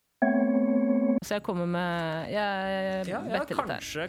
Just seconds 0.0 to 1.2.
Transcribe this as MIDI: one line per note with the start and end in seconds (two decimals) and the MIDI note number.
0.22 1.18 57
0.22 1.18 59
0.22 1.18 60
0.22 1.18 73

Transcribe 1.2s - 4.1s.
Så jeg kommer med Jeg Ja, ja kanskje, litt her.